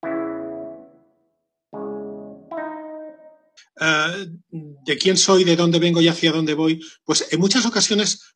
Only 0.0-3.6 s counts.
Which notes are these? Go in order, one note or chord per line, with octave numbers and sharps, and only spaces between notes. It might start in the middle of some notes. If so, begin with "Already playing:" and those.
E2 C#3 E3 E4
E2 C#3 G#3
E4
D#4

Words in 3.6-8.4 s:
eh, de quién soy, de dónde vengo y hacia dónde voy, pues en muchas ocasiones